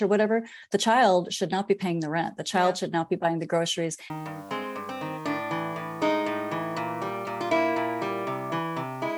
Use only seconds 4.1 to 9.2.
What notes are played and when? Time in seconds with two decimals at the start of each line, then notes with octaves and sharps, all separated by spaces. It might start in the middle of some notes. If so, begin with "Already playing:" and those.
Already playing: D#3
4.26 G2
4.51 G#3 C4
4.76 G2
4.89 C4
5.01 D#3
5.25 A2 D4
5.51 E3
5.76 A2
6.02 G#3 D#4
6.26 A2
6.51 E3
6.76 A#2
7.02 G3
7.27 A#2
7.41 F4
7.51 A#3 E4
7.76 A#2
8.02 G3
8.27 C3
8.52 E3
8.76 C3
9.02 G#3 E4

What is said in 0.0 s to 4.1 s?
or whatever. The child should not be paying the rent. The child yeah. should not be buying the groceries.